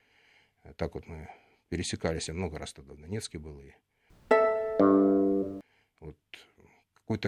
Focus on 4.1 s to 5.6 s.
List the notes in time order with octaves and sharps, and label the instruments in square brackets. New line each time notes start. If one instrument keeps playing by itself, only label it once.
[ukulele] A4 E5
[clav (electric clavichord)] G2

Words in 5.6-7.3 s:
вот какой-то